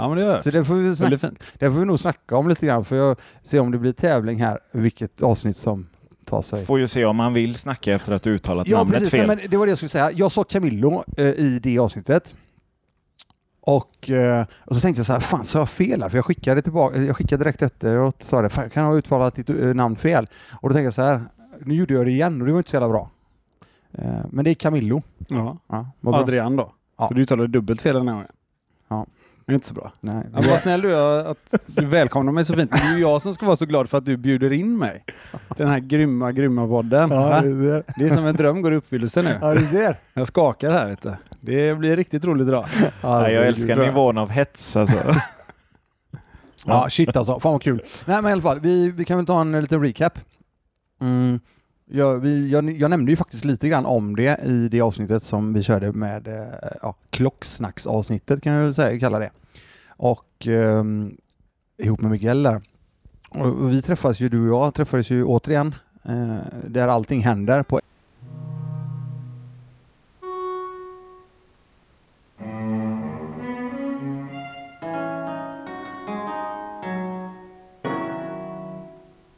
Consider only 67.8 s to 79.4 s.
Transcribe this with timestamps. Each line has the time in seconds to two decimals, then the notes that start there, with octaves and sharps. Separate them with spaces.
68.18 B2 D#3
70.23 F#4
72.40 A2
73.02 D#2
73.37 B3
73.71 C#4
74.00 C#3
74.30 F5
74.82 E3
74.93 C#4
75.27 D#4
75.66 F#4
75.85 F#4
76.07 G#3
76.27 D#4
76.82 F#3
77.85 D#3 F#3 C#4 E4 F#4 A#4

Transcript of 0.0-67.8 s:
Ja, men det gör. Så det får, vi snacka, det får vi nog snacka om lite grann för jag ser om det blir tävling här, vilket avsnitt som tar sig. Får ju se om man vill snacka efter att du uttalat Ja, namnet precis. fel. Nej, men det var det jag skulle säga. Jag sa Camillo eh, i det avsnittet. Och, eh, och så tänkte jag så här, fan sa jag fel här? För jag skickade tillbaka, jag skickade direkt efter och sa det, "Fan, kan jag ha uttalat ditt eh, namn fel? Och då tänkte jag så här, nu gjorde jag det igen och det var inte så jävla bra. Eh, men det är Camillo. Ja. Ja. Adrian då. Ja. Så du uttalade dubbelt fel den här gången. Ja. Det är inte så bra. Nej, Ja, vad snäll du är att du välkomnar mig så fint. Det är ju jag som ska vara så glad för att du bjuder in mig. Den här grymma, grymma podden. ja, det, det, Det är som en dröm går i uppfyllelse nu. ja, du ser. Jag skakar här vet du. Det blir riktigt roligt idag. Ja, Nej, jag älskar bra. nivån av hets alltså. Ja, shit alltså. Fan vad kul. Nej, men i alla fall, vi, vi kan väl ta en liten recap. Mm. Jag, vi, jag, jag nämnde ju faktiskt lite grann om det i det avsnittet som vi körde med eh, ja, klocksnacksavsnittet kan jag väl säga, kalla det. Och ehm, ihop med Miguel där. Och, vi träffades ju, du och jag träffades ju återigen eh, där allting händer på